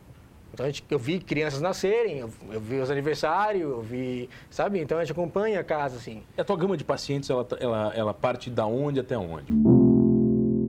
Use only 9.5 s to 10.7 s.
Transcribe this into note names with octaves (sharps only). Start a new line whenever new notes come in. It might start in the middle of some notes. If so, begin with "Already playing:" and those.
Already playing: D2
C3 F3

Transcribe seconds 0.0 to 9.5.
Então, a gente, eu vi crianças nascerem, eu, eu vi os aniversários, eu vi, sabe? Então, a gente acompanha a casa, assim. E a tua gama de pacientes, ela, ela, ela parte da onde até onde?